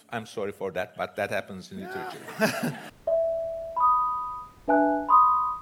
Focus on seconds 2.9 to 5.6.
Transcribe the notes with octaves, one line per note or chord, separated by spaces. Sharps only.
D5 E5
B5 D#6
D4 B4 E5 G#5 A5 F#6
B5 C6 D#6